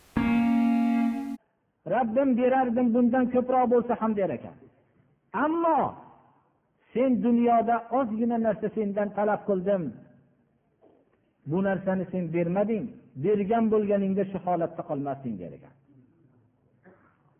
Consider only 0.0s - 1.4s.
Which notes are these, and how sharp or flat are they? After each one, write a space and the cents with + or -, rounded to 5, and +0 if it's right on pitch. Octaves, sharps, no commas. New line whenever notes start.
A#3 +0 C#4 +0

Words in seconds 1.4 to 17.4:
robbim berardim bundan ko'proq bo'lsa ham der ekan. Ammo sen dunyoda ozgina narsa sendan talab qildim. Bu narsani sen bermading bergan bo'lganingda shu holatda qolmasding der ekan.